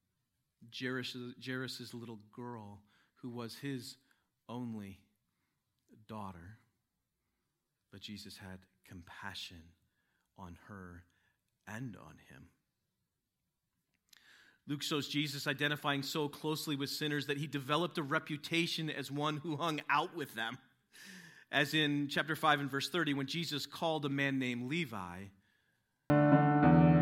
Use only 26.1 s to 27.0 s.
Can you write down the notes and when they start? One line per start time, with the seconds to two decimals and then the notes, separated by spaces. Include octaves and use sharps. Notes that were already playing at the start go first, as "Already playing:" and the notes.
Already playing: D3 A3 D4
26.32 D3
26.63 E2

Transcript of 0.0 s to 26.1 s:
Jairus' little girl, who was his only daughter. But Jesus had compassion on her and on him. Luke shows Jesus identifying so closely with sinners that he developed a reputation as one who hung out with them. As in chapter 5 and verse 30, when Jesus called a man named Levi,